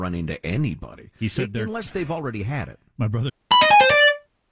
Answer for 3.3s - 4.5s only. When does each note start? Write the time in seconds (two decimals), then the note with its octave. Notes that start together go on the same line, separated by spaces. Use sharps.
3.52 B5
3.61 D#5
3.71 G#5
3.81 C5
3.90 D5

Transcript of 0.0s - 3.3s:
run into anybody. He said unless they've already had it. My brother